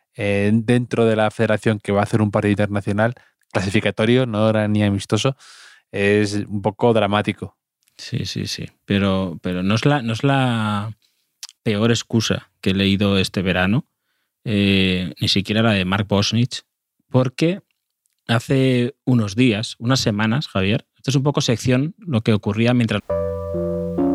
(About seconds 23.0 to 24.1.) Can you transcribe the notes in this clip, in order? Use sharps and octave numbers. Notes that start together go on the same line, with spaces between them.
F2 B4 D5
F3
C#4 F4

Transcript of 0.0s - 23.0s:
eh, dentro de la federación que va a hacer un partido internacional clasificatorio, no era ni amistoso, es un poco dramático. Sí, sí, sí. Pero, pero no, es la, no es la peor excusa que he leído este verano, eh, ni siquiera la de Mark Bosnich, porque hace unos días, unas semanas, Javier, esto es un poco sección lo que ocurría mientras